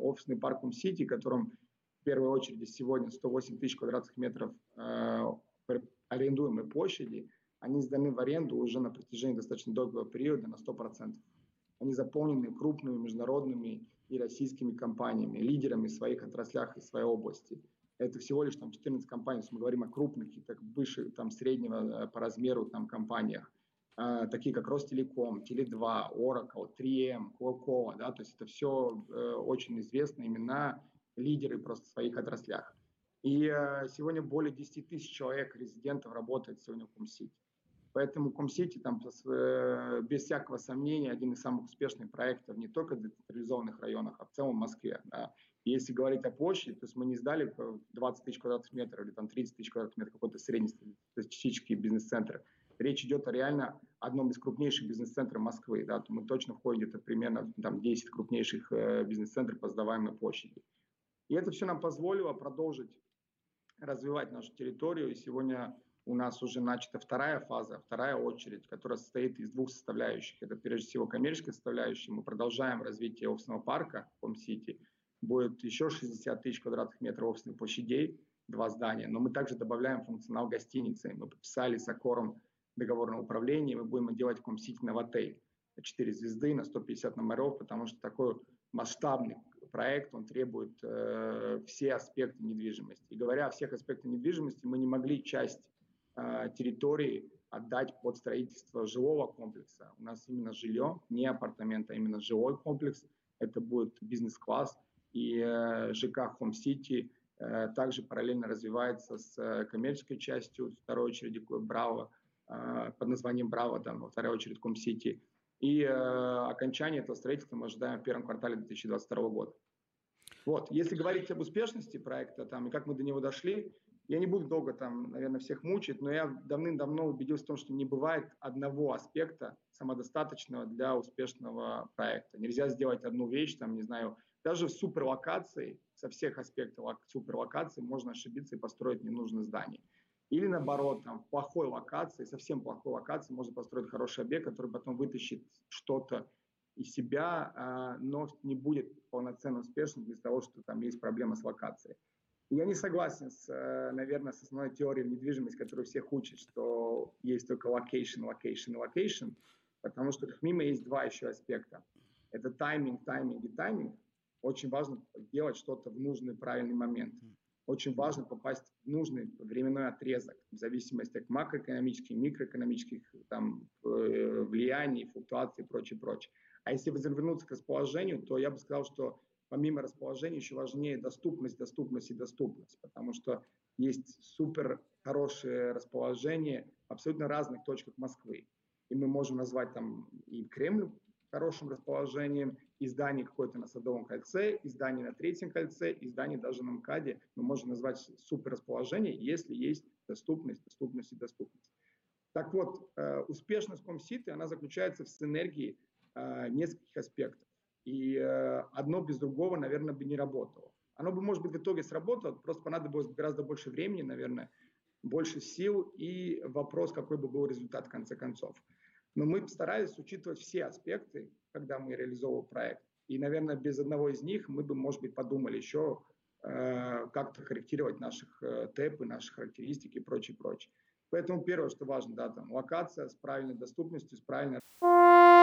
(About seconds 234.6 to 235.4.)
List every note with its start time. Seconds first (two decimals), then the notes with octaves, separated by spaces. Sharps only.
234.85 F4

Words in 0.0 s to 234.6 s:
Офисный парк Ком-Сити, которым в первой очереди сегодня 108 тысяч квадратных метров э, арендуемой площади, они сданы в аренду уже на протяжении достаточно долгого периода на 100%. Они заполнены крупными международными и российскими компаниями, лидерами в своих отраслях и своей области. Это всего лишь там 14 компаний, если мы говорим о крупных и так выше там, среднего э, по размеру там, компаниях, э, такие как Ростелеком, Теле2, Oracle, 3M, Coca-Cola, да, то есть это все э, очень известные имена, лидеры просто в своих отраслях. И э, сегодня более 10 тысяч человек, резидентов, работает сегодня в Кумсити. Поэтому Кумсити там э, без всякого сомнения один из самых успешных проектов не только в децентрализованных районах, а в целом в Москве. Да. если говорить о площади, то есть мы не сдали 20 тысяч квадратных метров или там 30 тысяч квадратных метров какой-то среднестатистический бизнес-центр. Речь идет о реально одном из крупнейших бизнес-центров Москвы. Да, мы точно входим где-то примерно там, 10 крупнейших э, бизнес-центров по сдаваемой площади. И это все нам позволило продолжить развивать нашу территорию. И сегодня у нас уже начата вторая фаза, вторая очередь, которая состоит из двух составляющих. Это прежде всего коммерческая составляющая. Мы продолжаем развитие офисного парка в Хом-Сити. Будет еще 60 тысяч квадратных метров офисных площадей, два здания. Но мы также добавляем функционал гостиницы. Мы подписали с Акором договор на управление, мы будем делать Хом-Сити новотель. 4 звезды на 150 номеров, потому что такой масштабный проект, он требует э, все аспекты недвижимости. И говоря о всех аспектах недвижимости, мы не могли часть э, территории отдать под строительство жилого комплекса. У нас именно жилье, не апартамент, а именно жилой комплекс. Это будет бизнес-класс. И э, ЖК Home City э, также параллельно развивается с э, коммерческой частью, в второй очереди Браво, э, под названием Браво, там, во второй очередь Home City. И э, окончание этого строительства мы ожидаем в первом квартале 2022 года. Вот. Если говорить об успешности проекта там, и как мы до него дошли, я не буду долго там, наверное, всех мучить, но я давным-давно убедился в том, что не бывает одного аспекта самодостаточного для успешного проекта. Нельзя сделать одну вещь, там, не знаю, даже в суперлокации, со всех аспектов суперлокации можно ошибиться и построить ненужное здание. Или наоборот, там, в плохой локации, совсем плохой локации можно построить хороший объект, который потом вытащит что-то из себя, а, но не будет полноценно успешным из-за того, что там есть проблема с локацией. Я не согласен, с, э, наверное, с основной теорией недвижимости, которую всех учат, что есть только location, location, location, потому что мимо есть два еще аспекта. Это тайминг, тайминг и тайминг. Очень важно делать что-то в нужный, правильный момент. Очень важно попасть в нужный временной отрезок, в зависимости от макроэкономических, микроэкономических там, э, влияний, флуктуаций и прочее, прочее. А если вернуться к расположению, то я бы сказал, что помимо расположения еще важнее доступность, доступность и доступность, потому что есть супер хорошее расположение в абсолютно разных точках Москвы. И мы можем назвать там и Кремль хорошим расположением, и здание какое-то на Садовом кольце, и здание на Третьем кольце, и здание даже на МКАДе. Мы можем назвать супер расположение, если есть доступность, доступность и доступность. Так вот, э, успешность Комситы, она заключается в синергии э, нескольких аспектов. И э, одно без другого, наверное, бы не работало. Оно бы, может быть, в итоге сработало, просто понадобилось гораздо больше времени, наверное, больше сил и вопрос, какой бы был результат в конце концов. Но мы постарались учитывать все аспекты, когда мы реализовывали проект. И, наверное, без одного из них мы бы, может быть, подумали еще, э, как-то корректировать наших э, ТЭПы, наши характеристики и прочее, прочее. Поэтому первое, что важно, да, там локация с правильной доступностью, с правильно